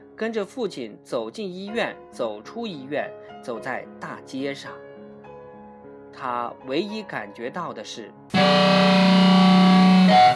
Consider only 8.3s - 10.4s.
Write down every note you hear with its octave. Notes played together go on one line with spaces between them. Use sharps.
F#3 D5
D#5 F#5